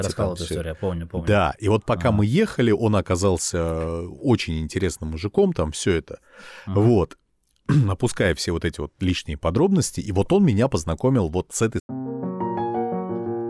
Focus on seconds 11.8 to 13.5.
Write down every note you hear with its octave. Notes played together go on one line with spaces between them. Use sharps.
C3
A#3
F#3
A#2 A#5
A#2 G#5
A#3 F#5
F#3
A#2
A#2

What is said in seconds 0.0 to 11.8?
Ты рассказал эту историю, я помню, помню. Да, и вот пока ага. мы ехали, он оказался очень интересным мужиком, там все это. Ага. Вот. опуская все вот эти вот лишние подробности, и вот он меня познакомил вот с этой